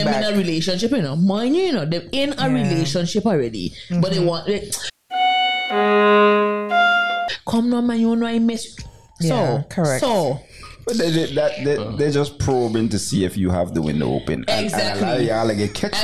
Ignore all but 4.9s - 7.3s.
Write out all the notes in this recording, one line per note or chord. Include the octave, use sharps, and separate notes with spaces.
F#5
G#3
F5